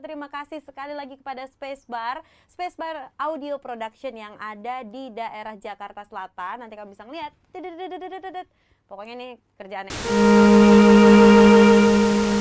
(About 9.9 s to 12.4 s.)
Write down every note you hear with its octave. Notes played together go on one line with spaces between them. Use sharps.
G#3 A#4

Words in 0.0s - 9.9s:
terima kasih sekali lagi kepada Spacebar, Spacebar Audio Production yang ada di daerah Jakarta Selatan. Nanti kamu bisa ngeliat. Pokoknya nih kerjaan